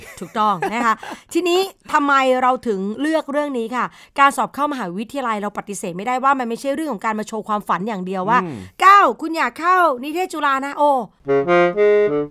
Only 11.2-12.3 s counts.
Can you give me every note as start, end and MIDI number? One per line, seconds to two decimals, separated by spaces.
11.27 11.39 49
11.44 11.65 53
11.75 12.06 56
12.08 12.21 50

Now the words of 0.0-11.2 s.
ถูกต้องนะคะทีนี้ทำไมเราถึงเลือกเรื่องนี้ค่ะการสอบเข้ามหาวิทยาลัยเราปฏิเสธไม่ได้ว่ามันไม่ใช่เรื่องของการมาโชว์ความฝันอย่างเดียวว่าก้าวคุณอยากเข้านิเทศจุฬานะโอ้